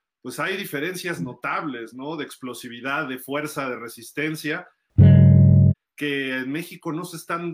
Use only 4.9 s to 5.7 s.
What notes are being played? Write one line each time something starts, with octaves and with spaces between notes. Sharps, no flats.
G2 C#3 F#3 G#3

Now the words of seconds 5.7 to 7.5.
que en México no se están